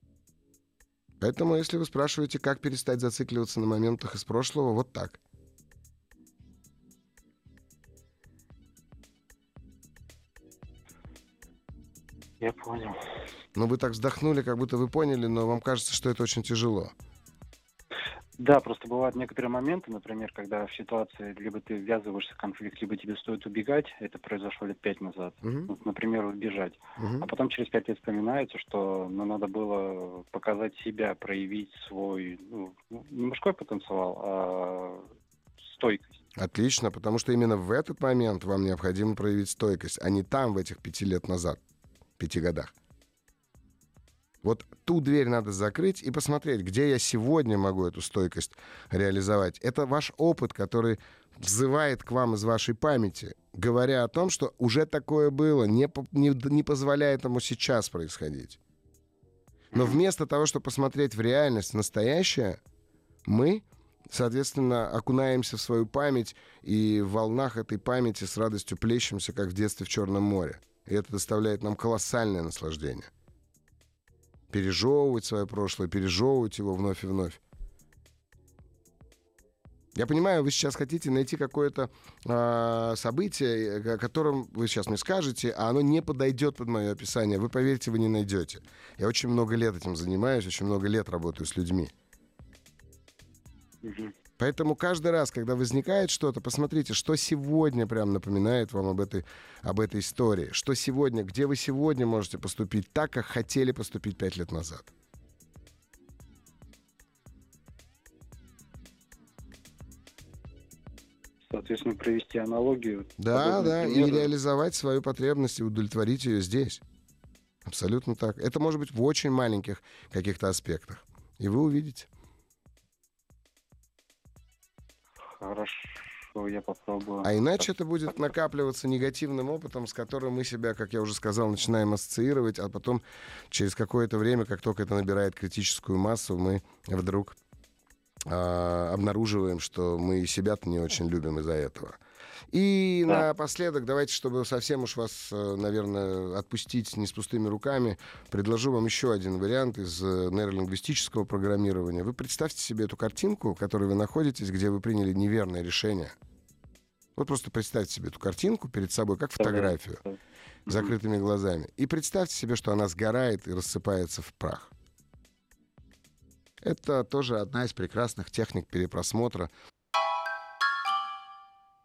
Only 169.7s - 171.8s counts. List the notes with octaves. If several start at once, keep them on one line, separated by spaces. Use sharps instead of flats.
E5 G5 G#5 B5 C#6 E6
G6
C#6 E6 F6 G#6 A6
G5 D6 F#7 G7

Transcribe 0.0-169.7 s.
Поэтому, если вы спрашиваете, как перестать зацикливаться на моментах из прошлого, вот так. Я понял. Но вы так вздохнули, как будто вы поняли, но вам кажется, что это очень тяжело. Да, просто бывают некоторые моменты, например, когда в ситуации либо ты ввязываешься в конфликт, либо тебе стоит убегать. Это произошло лет пять назад. Мгм. Вот, например, убежать. Мгм. А потом через пять лет вспоминается, что ну, надо было показать себя, проявить свой, ну, не мужской потенциал, а стойкость. Отлично, потому что именно в этот момент вам необходимо проявить стойкость, а не там, в этих пяти лет назад, пяти годах. Вот ту дверь надо закрыть и посмотреть, где я сегодня могу эту стойкость реализовать. Это ваш опыт, который взывает к вам из вашей памяти, говоря о том, что уже такое было, не, не, не позволяет ему сейчас происходить. Но вместо того, чтобы посмотреть в реальность, настоящее, мы, соответственно, окунаемся в свою память и в волнах этой памяти с радостью плещемся, как в детстве в Черном море. И это доставляет нам колоссальное наслаждение. Пережевывать свое прошлое, пережевывать его вновь и вновь. Я понимаю, вы сейчас хотите найти какое-то а, событие, о котором вы сейчас мне скажете, а оно не подойдет под мое описание. Вы поверьте, вы не найдете. Я очень много лет этим занимаюсь, очень много лет работаю с людьми. Мгм. Поэтому каждый раз, когда возникает что-то, посмотрите, что сегодня прям напоминает вам об этой, об этой истории. Что сегодня, где вы сегодня можете поступить так, как хотели поступить пять лет назад. Соответственно, провести аналогию. Да, да, и реализовать свою потребность и удовлетворить ее здесь. Абсолютно так. Это может быть в очень маленьких каких-то аспектах. И вы увидите. Хорошо, я попробую. А иначе это будет накапливаться негативным опытом, с которым мы себя, как я уже сказал, начинаем ассоциировать, а потом через какое-то время, как только это набирает критическую массу, мы вдруг а, обнаруживаем, что мы себя-то не очень любим из-за этого. И Да. напоследок, давайте, чтобы совсем уж вас, э, наверное, отпустить не с пустыми руками, предложу вам еще один вариант из э, нейролингвистического программирования. Вы представьте себе эту картинку, в которой вы находитесь, где вы приняли неверное решение. Вот просто представьте себе эту картинку перед собой, как фотографию, закрытыми глазами. И представьте себе, что она сгорает и рассыпается в прах. Это тоже одна из прекрасных техник перепросмотра,